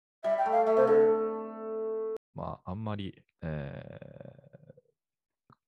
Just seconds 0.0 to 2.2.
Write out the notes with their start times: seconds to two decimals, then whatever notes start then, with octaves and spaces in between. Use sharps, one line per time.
0.24 G3 E5
0.38 G5
0.46 A3
0.52 F5
0.66 A3 E5
0.77 C3 C5
0.87 D3 A4